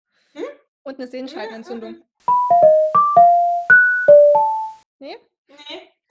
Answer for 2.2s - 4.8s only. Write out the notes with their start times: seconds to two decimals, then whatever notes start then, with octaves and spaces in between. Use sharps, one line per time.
2.28 B5
2.50 F5
2.63 D#5
2.95 D6
3.16 F5
3.70 F#6
4.08 D5
4.35 A5